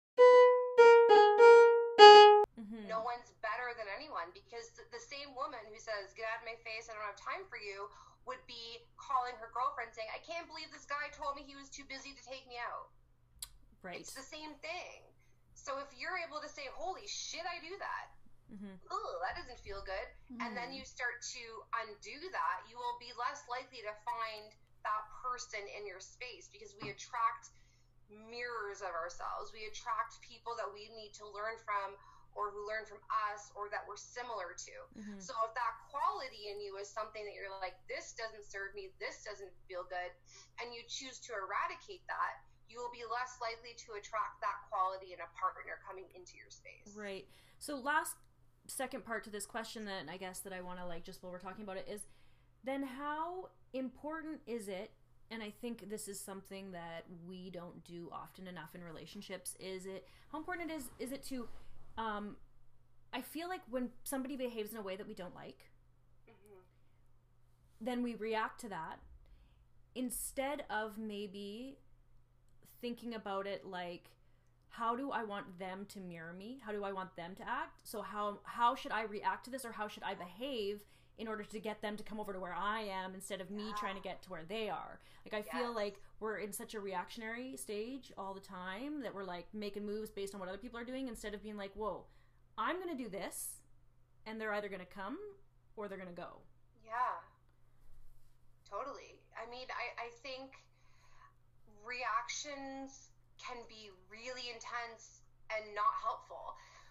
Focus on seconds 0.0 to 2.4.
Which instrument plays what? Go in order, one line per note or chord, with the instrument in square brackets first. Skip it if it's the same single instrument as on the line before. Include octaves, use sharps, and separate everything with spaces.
[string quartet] B4
A#4
G#4
A#4
G#4